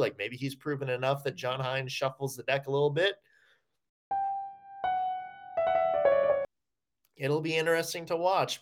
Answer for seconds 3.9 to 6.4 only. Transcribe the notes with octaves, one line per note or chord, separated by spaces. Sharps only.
G5
F#5
E5
F#5
E5
D5
C#5
D5
D5
C#5